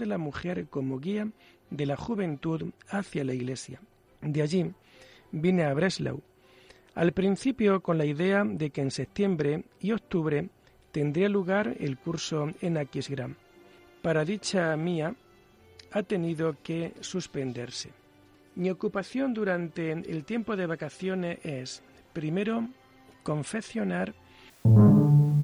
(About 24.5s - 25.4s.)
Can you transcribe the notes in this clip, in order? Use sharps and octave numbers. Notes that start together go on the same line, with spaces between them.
A2
G#3
D3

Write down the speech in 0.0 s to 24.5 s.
de la mujer como guía de la juventud hacia la Iglesia. De allí vine a Breslau, al principio con la idea de que en septiembre y octubre tendría lugar el curso en Aquisgrán. Para dicha mía ha tenido que suspenderse. Mi ocupación durante el tiempo de vacaciones es, primero, confeccionar